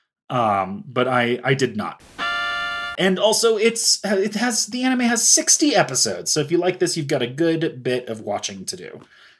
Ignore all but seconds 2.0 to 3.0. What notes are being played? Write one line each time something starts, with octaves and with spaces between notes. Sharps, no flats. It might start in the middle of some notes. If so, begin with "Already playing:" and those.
D5 F5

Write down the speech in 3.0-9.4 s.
And also, it's it has the anime has 60 episodes, so if you like this, you've got a good bit of watching to do.